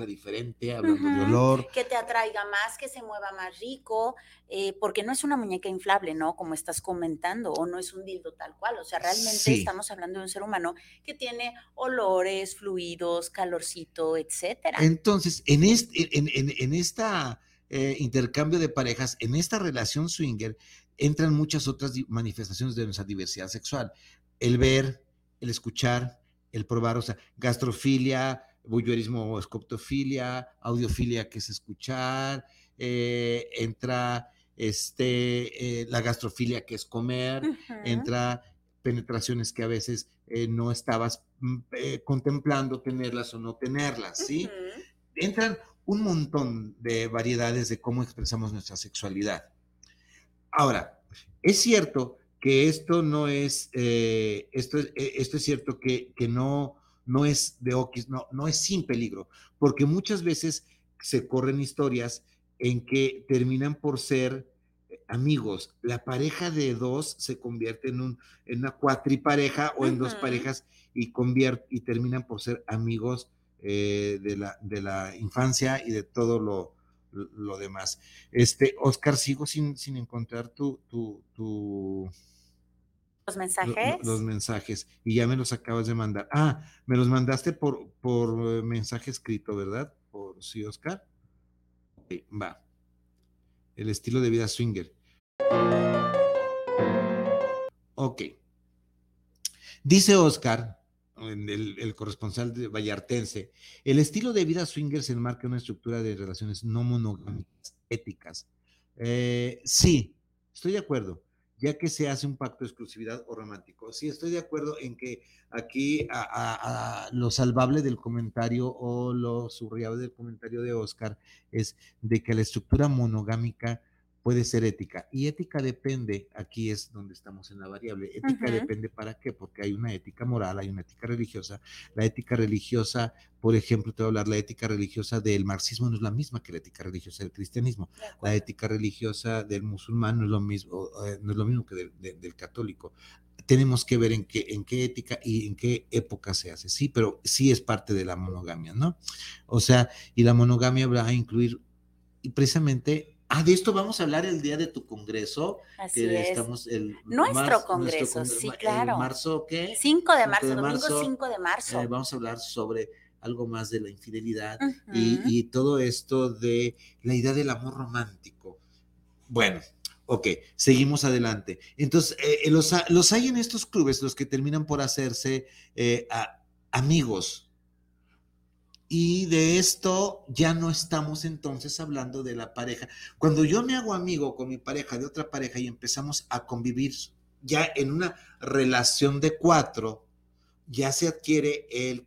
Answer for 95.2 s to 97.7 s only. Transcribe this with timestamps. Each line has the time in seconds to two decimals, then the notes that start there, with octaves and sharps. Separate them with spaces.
95.40 C#5
95.50 A#2 F3 A#3 D5
95.72 D#5
95.94 D5
96.14 C#5
96.35 C5
96.67 B4
96.78 A2 F#3 A#3 C5
96.94 C5
97.09 C5
97.26 C#5
97.41 C5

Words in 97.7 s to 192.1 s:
Ok. Dice Oscar, el, el corresponsal de Vallartense, el estilo de vida swinger se enmarca en una estructura de relaciones no monogámicas, éticas. Eh, sí, estoy de acuerdo, ya que se hace un pacto de exclusividad o romántico. Sí, estoy de acuerdo en que aquí lo salvable del comentario o lo subrayable del comentario de Oscar es de que la estructura monogámica puede ser ética. Y ética depende, aquí es donde estamos en la variable. Ética depende para qué, porque hay una ética moral, hay una ética religiosa. La ética religiosa, por ejemplo, te voy a hablar, la ética religiosa del marxismo no es la misma que la ética religiosa del cristianismo. La ética religiosa del musulmán no es lo mismo, eh, no es lo mismo que del, de- del católico. Tenemos que ver en qué, en qué ética y en qué época se hace. Sí, pero sí es parte de la monogamia, ¿no? O sea, y la monogamia va a incluir, y precisamente, ah, de esto vamos a hablar el día de tu congreso, Así que es. estamos el Nuestro congreso, sí, el claro. marzo, ¿qué? 5 de 5 marzo, domingo marzo, 5 de marzo. Eh, vamos a hablar sobre algo más de la infidelidad y, y todo esto de la idea del amor romántico. Bueno, ok, seguimos adelante. Entonces, eh, los, ha- los hay en estos clubes, los que terminan por hacerse eh, a- amigos. Y de esto ya no estamos entonces hablando de la pareja. Cuando yo me hago amigo con mi pareja de otra pareja y empezamos a convivir ya en una relación de cuatro, ya se adquiere el